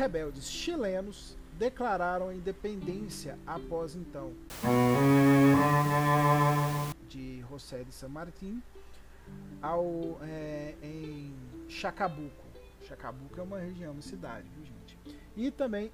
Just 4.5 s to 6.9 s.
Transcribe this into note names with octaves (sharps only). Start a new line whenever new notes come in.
B2
C#3
D3
D3